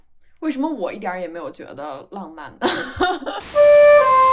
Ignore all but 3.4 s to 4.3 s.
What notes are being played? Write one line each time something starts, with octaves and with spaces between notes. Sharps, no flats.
D5
C5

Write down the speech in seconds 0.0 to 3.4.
为什么我一点也没有觉得浪漫呢？